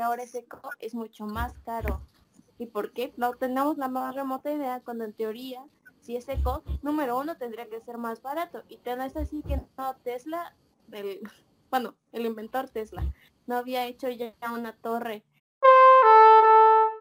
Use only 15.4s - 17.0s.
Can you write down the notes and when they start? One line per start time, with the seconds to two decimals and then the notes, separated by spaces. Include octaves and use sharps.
15.63 C5
16.03 A4
16.43 A4